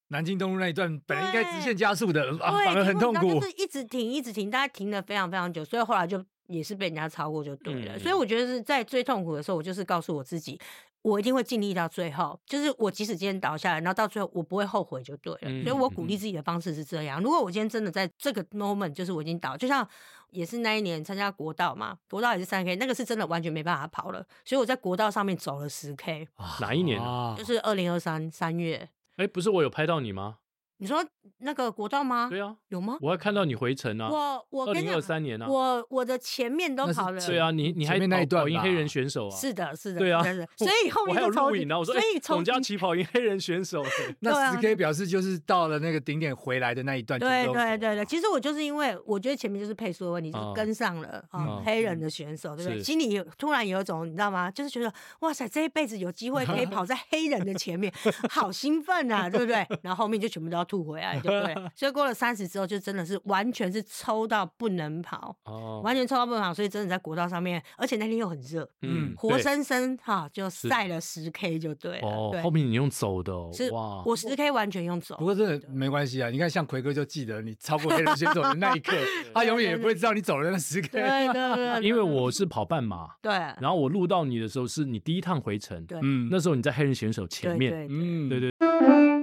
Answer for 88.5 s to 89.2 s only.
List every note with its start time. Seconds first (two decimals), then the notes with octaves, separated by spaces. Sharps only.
88.62 E4
88.80 C4
88.88 D4